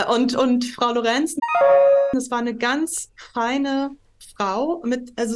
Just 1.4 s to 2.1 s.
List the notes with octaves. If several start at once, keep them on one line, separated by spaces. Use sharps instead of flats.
A#5
D#6
F5
C#5